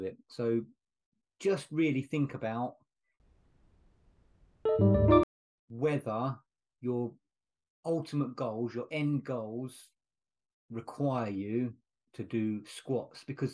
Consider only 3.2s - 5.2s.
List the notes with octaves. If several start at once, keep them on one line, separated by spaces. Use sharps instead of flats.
A4 D#5
G#2 G3
D2 D5
D#4 F4 D5 D6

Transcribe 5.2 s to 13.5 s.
whether your ultimate goals, your end goals, require you to do squats because